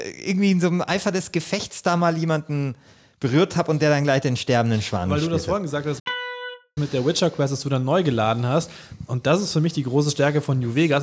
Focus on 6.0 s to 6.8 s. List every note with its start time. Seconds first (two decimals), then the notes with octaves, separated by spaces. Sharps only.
6.07 B4